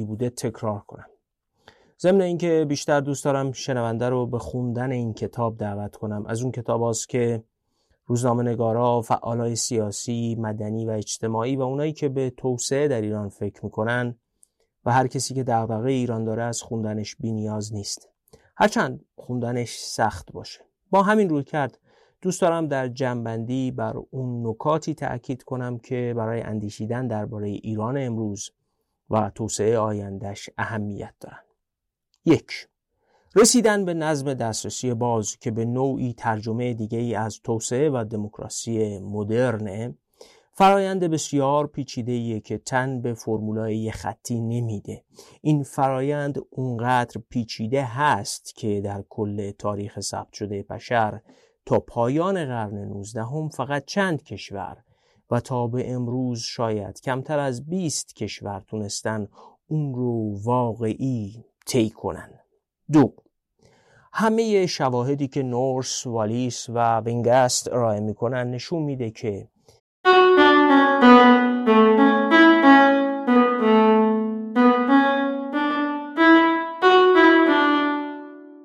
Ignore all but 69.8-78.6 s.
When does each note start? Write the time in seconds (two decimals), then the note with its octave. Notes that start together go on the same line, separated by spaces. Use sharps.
70.05 F#4
70.37 D4
70.69 C#4
71.02 B3
71.67 A3
71.98 C#4
72.31 E4
72.63 C#4
73.27 B3
73.60 A3
74.56 B3
74.89 C#4
75.53 D4
76.18 E4
76.82 F#4
77.15 E4
77.46 D4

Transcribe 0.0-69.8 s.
بوده تکرار کنم. ضمن اینکه بیشتر دوست دارم شنونده رو به خوندن این کتاب دعوت کنم. از اون کتاب هاست که روزنامه نگارا، فعالای سیاسی، مدنی و اجتماعی و اونایی که به توسعه در ایران فکر می‌کنن و هر کسی که دغدغه ایران داره از خوندنش بی نیاز نیست. هرچند خوندنش سخت باشه. با همین روی کرد دوست دارم در جنبندی بر اون نکاتی تأکید کنم که برای اندیشیدن درباره ایران امروز و توسعه آیندهش اهمیت دارن. یک رسیدن به نظم دسترسی باز که به نوعی ترجمه دیگه ای از توسعه و دموکراسی مدرنه فرایند بسیار پیچیده که تن به فرمولای خطی نمیده. این فرایند اونقدر پیچیده هست که در کل تاریخ ثبت شده بشر تا پایان قرن 19 هم فقط چند کشور و تا به امروز شاید کمتر از 20 کشور تونستن اون رو واقعی طی کنن. دو همه شواهدی که نورس، والیس و وینگست ارائه می‌کنن نشون میده که